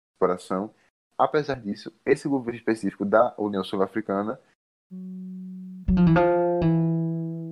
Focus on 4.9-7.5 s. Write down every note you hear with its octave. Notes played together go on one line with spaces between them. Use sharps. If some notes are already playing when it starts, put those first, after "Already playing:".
Already playing: F#3
F#3
F3
E3
F3
E3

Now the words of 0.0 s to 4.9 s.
separação, apesar disso, esse governo específico da União Sul-Africana,